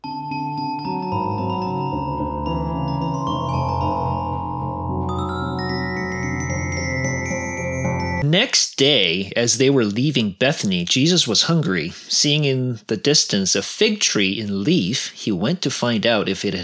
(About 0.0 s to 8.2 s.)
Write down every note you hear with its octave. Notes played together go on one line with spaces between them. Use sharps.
D3 A5
D3 A5
D3 A5
A5
F#3 A#5
A#5
G#1 B5
F#3 A#5
B5
C#3 A#5
D2
D2
E3 B5
C#3
A#5
E3 B5
C6
F1 C#6
G#5
F1 A5
A#5
F1 B5
F1
F1
F1
F#3
D#6
F1 E6
F6
F#3
A#6
F#3 B6
F1 C#7
C7
D3 C#7
C#7
F2 C7
C7
C3 B6
F2 C#7
D7
F2 C#7
C3 D7
F2 C#7
B6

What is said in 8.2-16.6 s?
next day, as they were leaving Bethany, Jesus was hungry. Seeing in the distance a fig tree in leaf, he went to find out if it had